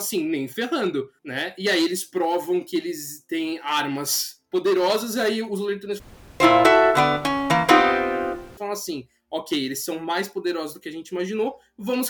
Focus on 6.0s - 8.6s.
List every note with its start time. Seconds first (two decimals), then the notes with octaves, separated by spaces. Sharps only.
6.40 A#2 E4 F4 C5
6.65 F#4 A4 E5
6.95 D3 B3 D5
7.25 C#4
7.50 E3 A#3
7.69 B3 C4 D#4 F4 G4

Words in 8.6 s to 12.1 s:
falam assim: ok, eles são mais poderosos do que a gente imaginou, vamos